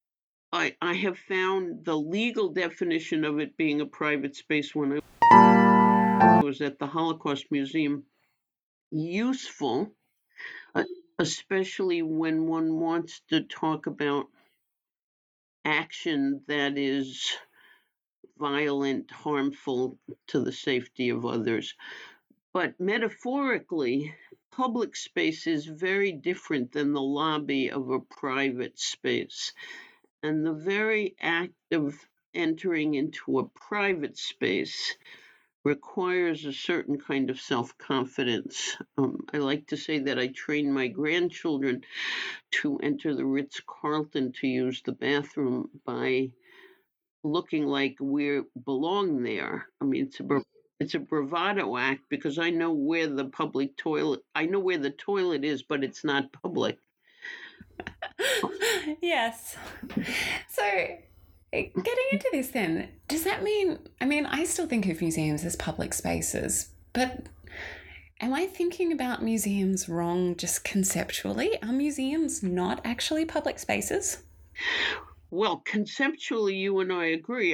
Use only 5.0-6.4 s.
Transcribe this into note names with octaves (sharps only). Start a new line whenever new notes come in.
A#5
A#2 G3 A#3 A5 B5
A2 F3 A3 G5 A5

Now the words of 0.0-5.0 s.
I, I have found the legal definition of it being a private space when I